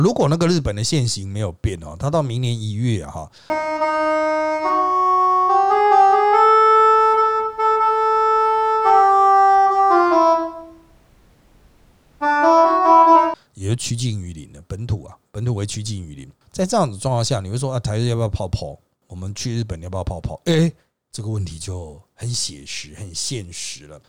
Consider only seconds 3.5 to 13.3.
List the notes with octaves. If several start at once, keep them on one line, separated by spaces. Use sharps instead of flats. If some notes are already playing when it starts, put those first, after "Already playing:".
Already playing: D#4
D#4
F#4
G4
G#4
G4
G#4
A4
A4
A4
A4
G4
G4
F4
E4
D4
E4
F#4
E4
E4
D#4